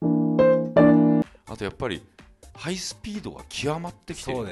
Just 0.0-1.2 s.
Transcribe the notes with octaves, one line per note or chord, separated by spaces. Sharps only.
E3 A#3 D4
C5
E3 A#3 D4 D5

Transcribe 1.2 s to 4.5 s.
あとやっぱりハイスピードが極まってきてるそよね。